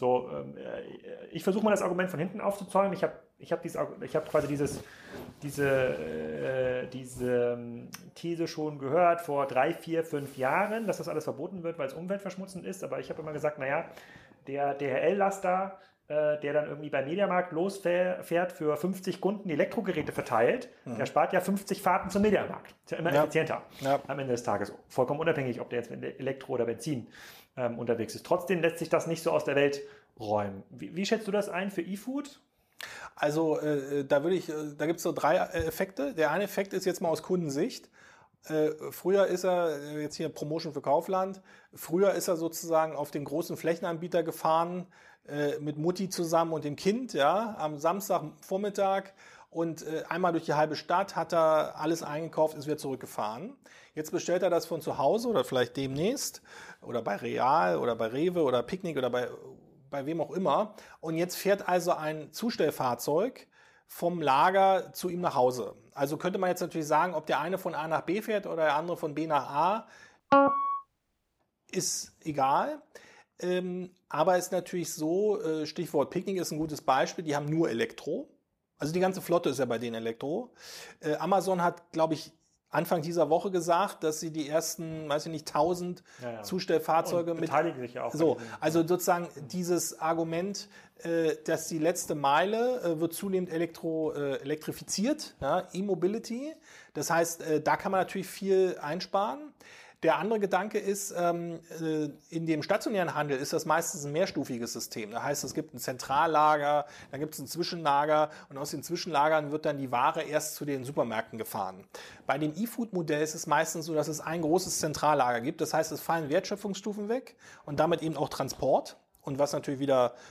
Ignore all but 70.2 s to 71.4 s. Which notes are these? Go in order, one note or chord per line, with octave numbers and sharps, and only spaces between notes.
C#4 C#6